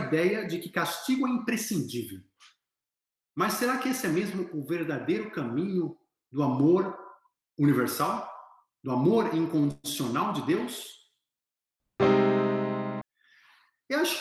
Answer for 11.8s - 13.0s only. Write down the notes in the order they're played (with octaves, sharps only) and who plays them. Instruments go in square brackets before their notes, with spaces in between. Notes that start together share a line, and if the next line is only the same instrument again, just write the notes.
[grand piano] C3 G3 G#3 C4 D#4